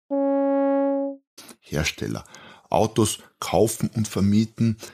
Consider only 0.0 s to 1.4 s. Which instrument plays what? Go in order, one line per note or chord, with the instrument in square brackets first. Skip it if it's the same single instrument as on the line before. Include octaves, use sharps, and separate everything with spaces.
[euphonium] C#4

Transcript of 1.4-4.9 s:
Hersteller. Autos kaufen und vermieten,